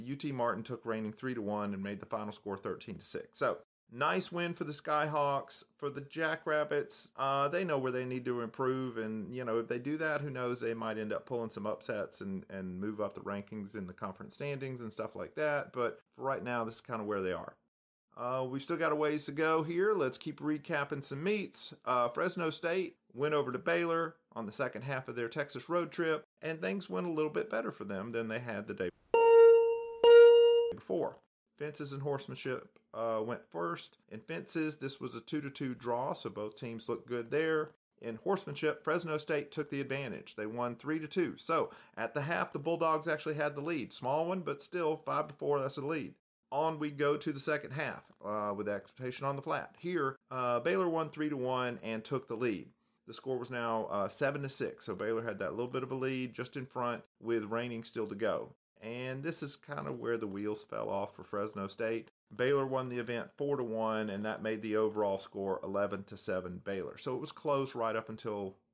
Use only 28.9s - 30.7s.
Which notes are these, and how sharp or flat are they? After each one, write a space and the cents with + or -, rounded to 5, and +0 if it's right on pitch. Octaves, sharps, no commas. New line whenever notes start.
A#4 -20
A#4 +15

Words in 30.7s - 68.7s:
before. Fences and horsemanship uh, went first. In fences, this was a 2 to 2 draw, so both teams looked good there. In horsemanship, Fresno State took the advantage. They won 3 to 2. So at the half, the Bulldogs actually had the lead. Small one, but still 5 to 4, that's a lead on we go to the second half uh, with equitation on the flat. Here, uh, Baylor won three to one and took the lead. The score was now uh, seven to six, so Baylor had that little bit of a lead just in front with Reining still to go. And this is kind of where the wheels fell off for Fresno State. Baylor won the event four to one, and that made the overall score eleven to seven Baylor. So it was close right up until